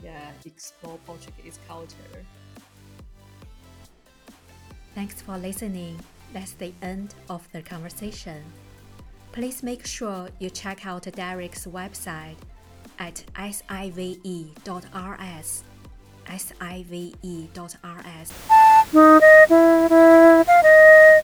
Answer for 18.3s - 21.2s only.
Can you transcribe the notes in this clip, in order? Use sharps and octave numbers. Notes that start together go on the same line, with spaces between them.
A5
D#4
D#5
E4
E4
F5
D#5